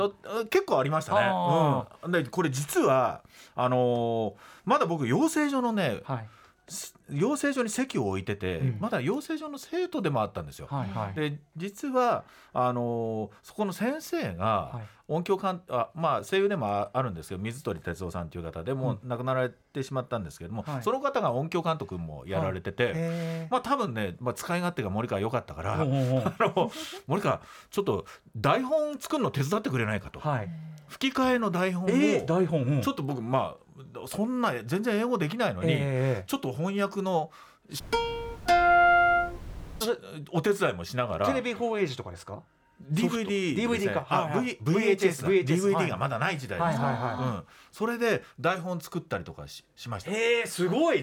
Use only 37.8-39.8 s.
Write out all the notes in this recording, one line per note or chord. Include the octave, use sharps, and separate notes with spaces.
A#4
F4 C5 F5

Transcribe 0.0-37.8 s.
ちょ結構ありましたね。あうん、でこれ実はあのーまだ僕養成所のねはい養成所に席を置いてて、うんまだ養成所の生徒でもあったんですよ。はいはい。で実はあのーそこの先生はいが音響監あまあ声優でもああるんですけど水鳥哲夫さんという方でもう亡くなられてしまったんですけれども、はいその方が音響監督もやられてて、へえ。まあ多分ね、まあ、使い勝手が森川良かったから、 あの森川ちょっと台本作るの手伝ってくれないかと、はい。吹き替えの台本を、ええ台本。うんちょっと僕まあそんな全然英語できないのに、ええちょっと翻訳の